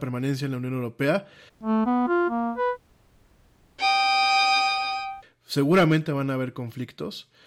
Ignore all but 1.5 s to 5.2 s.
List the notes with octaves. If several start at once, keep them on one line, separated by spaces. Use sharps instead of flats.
A3
B3
F4
A#3
B4
G5 D#6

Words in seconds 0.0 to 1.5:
permanencia en la Unión Europea.